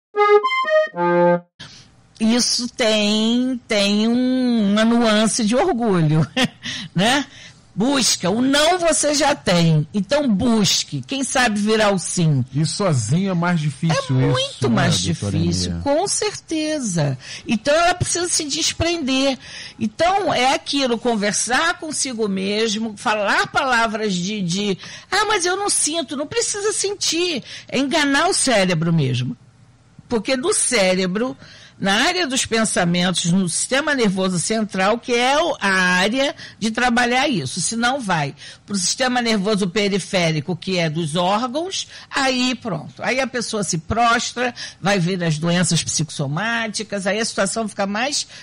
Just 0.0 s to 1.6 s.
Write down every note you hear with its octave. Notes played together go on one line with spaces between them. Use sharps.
G#4
C6
D#5
F3